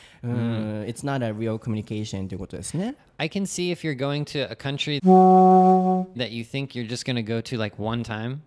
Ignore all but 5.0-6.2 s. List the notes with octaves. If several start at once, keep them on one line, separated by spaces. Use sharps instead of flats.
F#3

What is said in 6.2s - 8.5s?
that you think you're just going to go to like one time.